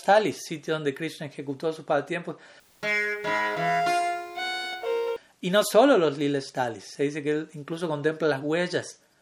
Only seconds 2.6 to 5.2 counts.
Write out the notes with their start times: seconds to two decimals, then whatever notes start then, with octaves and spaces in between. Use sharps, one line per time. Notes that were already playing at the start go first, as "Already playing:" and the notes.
2.83 G#3
3.24 G#2 G#3 B5
3.56 E3 F5
3.86 F4
4.36 F#5
4.83 A#4 C5